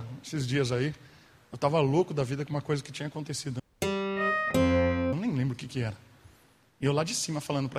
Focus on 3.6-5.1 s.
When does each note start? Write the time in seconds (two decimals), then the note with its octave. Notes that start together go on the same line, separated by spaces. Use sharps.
3.82 G3
4.17 D#5
4.54 F2 C4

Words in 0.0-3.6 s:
esses dias aí, eu estava louco da vida com uma coisa que tinha acontecido.